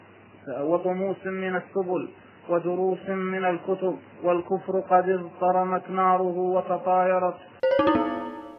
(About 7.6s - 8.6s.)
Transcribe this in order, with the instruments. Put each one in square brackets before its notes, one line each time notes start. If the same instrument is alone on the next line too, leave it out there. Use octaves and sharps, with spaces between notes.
[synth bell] C5
C#5
D#4
E4
B3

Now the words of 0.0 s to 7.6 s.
وطموس من السبل ودروس من الكتب والكفر قد اضطرمت ناره وتطايرت